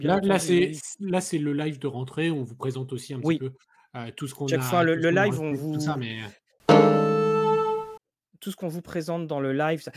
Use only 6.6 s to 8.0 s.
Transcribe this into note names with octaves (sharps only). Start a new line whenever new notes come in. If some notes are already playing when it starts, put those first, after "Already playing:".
D#3 G3 G#3 A#3 C#4 D4 A4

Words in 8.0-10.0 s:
tout ce qu'on vous présente dans le live.